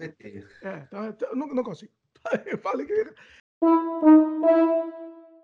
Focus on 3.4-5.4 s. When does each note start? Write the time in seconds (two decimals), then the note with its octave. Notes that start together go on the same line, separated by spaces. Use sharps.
3.62 E4
4.02 D#4
4.42 E4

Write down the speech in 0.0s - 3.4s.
LGBT. É, tá, não, não consigo. Eu falei que